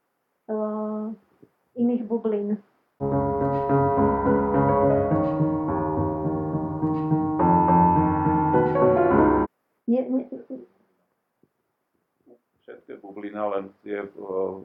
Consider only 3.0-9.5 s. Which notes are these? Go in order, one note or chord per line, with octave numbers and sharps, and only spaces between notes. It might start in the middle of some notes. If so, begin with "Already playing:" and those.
Already playing: C#2 C#3
C#3
C#3
C#3
C#2
C#2 B4
C#3
C#5
C#3
D#5
D#3 C#5
D#3
D#2
D#2
D#3
D#3
D#3
D#3
F2
F2
D#3
D#3
B2 B4
C#5
B2
F4
C#2
D#4